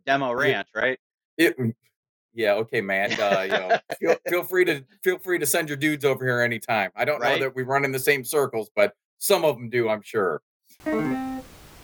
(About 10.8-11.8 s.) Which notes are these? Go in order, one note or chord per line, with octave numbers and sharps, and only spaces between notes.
D#4
A3
D#3
C3
C4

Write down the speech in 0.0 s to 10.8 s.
demo ranch, right? It, yeah, okay, Matt. Uh, you know, feel, feel free to feel free to send your dudes over here anytime. I don't Right. know that we run in the same circles, but some of them do, I'm sure.